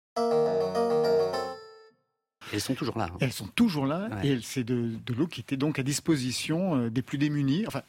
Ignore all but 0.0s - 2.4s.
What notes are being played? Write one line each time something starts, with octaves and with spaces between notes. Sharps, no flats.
A#3 E5
D#3
F#2
F#3
A#3 D#5
D#3
F#2 A#4
F#3
C4 A4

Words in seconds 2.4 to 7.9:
elles sont toujours là. hein. Elles sont toujours là Ouais. et c'est de, de l'eau qui était donc à disposition euh, des plus démunis, enfin